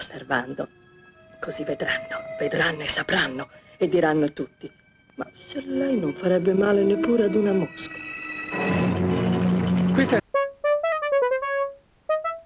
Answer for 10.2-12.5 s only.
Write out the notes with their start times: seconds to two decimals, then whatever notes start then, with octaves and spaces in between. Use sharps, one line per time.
10.34 C#5
10.64 D5
10.83 E5
10.92 D#5
11.02 D5
11.12 C#5
11.22 B4
11.31 C5
11.42 C#5
12.09 D#5
12.24 E5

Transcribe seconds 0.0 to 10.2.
osservando. Così vedranno, vedranno e sapranno e diranno tutti. Ma se lei non farebbe male neppure ad una mosca. Questa